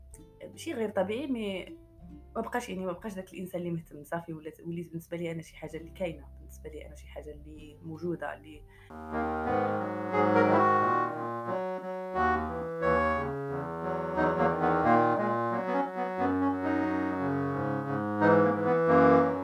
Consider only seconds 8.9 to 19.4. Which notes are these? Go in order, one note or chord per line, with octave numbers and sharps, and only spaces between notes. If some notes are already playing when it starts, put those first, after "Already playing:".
Already playing: D#2
D#3 A#3
G#2 B3
F#3
G#2 G#4
A#4
D#3
E4
F#4
A#2
A#2
F#3
F#3
D#2 F#4
E3
D#2 C#5
C#3
E2
F#3
E2 D#4
A#3
D#3
B3
A#2 A#3
A#2 G#3
F#3 A#3
B3
C#4
F#3
B3
F#2 B3
C#4
F#3
D#4
F#2
C#3
G#2
G#2
E3 D#4
A#3
E3
B3
F#2 A#3
F#3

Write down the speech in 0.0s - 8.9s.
ماشي غير طبيعي mais ما بقاش يعني ما بقاش داك الإنسان اللي مهتم. صافي ولات وليت بالنسبة لي أنا شي حاجة اللي كاينة بالنسبة لي أنا شي حاجة اللي موجودة اللي